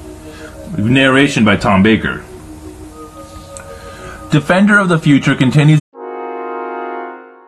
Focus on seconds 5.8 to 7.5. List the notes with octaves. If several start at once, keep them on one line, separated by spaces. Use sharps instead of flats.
C4 D#4 F4 F#4 G#4 A#4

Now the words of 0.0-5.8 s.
narration by Tom Baker. Defender of the Future continues